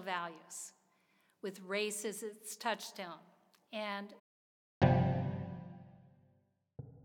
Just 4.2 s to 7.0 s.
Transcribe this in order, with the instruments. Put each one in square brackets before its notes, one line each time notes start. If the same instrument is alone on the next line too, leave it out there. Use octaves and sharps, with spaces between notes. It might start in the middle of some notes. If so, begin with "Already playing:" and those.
[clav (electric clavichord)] G1 C3 F3 G3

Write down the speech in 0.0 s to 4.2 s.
values, with race as its touchstone. And,